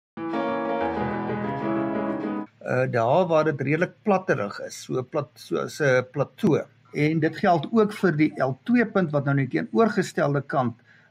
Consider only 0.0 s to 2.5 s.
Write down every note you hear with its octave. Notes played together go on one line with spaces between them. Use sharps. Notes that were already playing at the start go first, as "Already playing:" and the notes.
E3
A#3 C#4
E3
A#3 C#4
E2
B2 G#3
E2
B2 G#3
C#3
E3 G#3 C#4 E4
C#3
E3 G#3 C#4 E4
D#3
G#3 B3